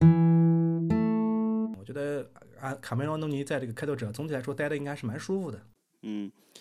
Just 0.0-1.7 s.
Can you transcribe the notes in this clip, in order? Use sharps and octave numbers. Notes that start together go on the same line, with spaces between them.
E3
A3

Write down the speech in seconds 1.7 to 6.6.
我觉得安卡梅隆安东尼在这个开拓者总体来说待的应该是蛮舒服的。嗯。